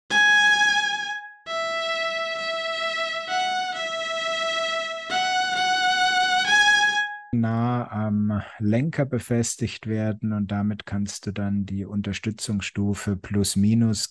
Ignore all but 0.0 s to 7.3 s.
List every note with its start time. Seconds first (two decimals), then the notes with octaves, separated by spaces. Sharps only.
0.11 G#5
1.48 E5
2.38 E5
3.29 F#5
3.74 E5
5.10 F#5
5.55 F#5
6.46 G#5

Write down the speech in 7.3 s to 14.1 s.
nah am Lenker befestigt werden. Und damit kannst du dann die Unterstützungsstufe plus minus